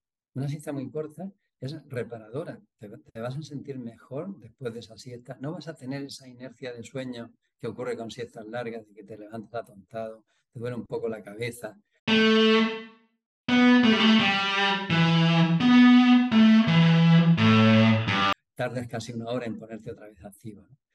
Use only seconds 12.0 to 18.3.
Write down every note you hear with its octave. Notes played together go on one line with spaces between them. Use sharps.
A3
B3
A3
G3
A3
G3
E3
B3
A3
E3
A2
G2